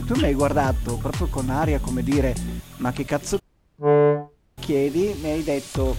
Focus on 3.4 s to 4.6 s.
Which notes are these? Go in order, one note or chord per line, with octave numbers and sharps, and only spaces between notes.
D3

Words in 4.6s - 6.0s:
chiedi mi hai detto